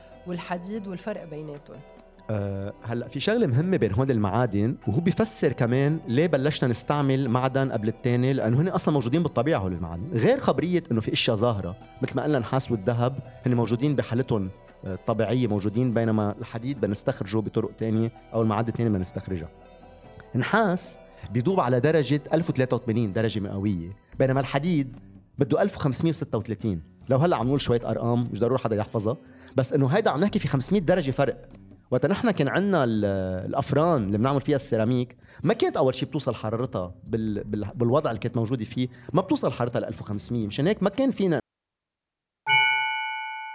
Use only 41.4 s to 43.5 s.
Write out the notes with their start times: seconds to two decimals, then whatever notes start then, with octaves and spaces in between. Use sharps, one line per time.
42.47 A5 F#6 C#7 D7 F#7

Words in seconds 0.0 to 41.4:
والحديد والفرق بيناتهم. أه هلأ في شغلة مهمة بين هول المعادن وهو بيفسر كمان ليه بلشنا نستعمل معدن قبل الثاني لأنه هن أصلا موجودين بالطبيعة هول المعادن. غير خبرية إنه في إشياء ظاهرة مثل ما قلنا النحاس والذهب هن موجودين بحالتهم الطبيعيه آه، موجودين بينما الحديد بنستخرجه بطرق ثانية أو المعادن الثانية بنستخرجها. النحاس بيدوب على درجة 1083 درجة مئوية بينما الحديد بده 1536 لو هلأ عم نقول شوية أرقام مش ضروري حدا يحفظها بس إنه هيدا عم نحكي في 500 درجة فرق. وقت نحن كان عندنا الأفران اللي بنعمل فيها السيراميك ما كانت أول شيء بتوصل حرارتها بال... بال... بالوضع اللي كانت موجودة فيه ما بتوصل حرارتها ل 1500 مشان هيك ما كان فينا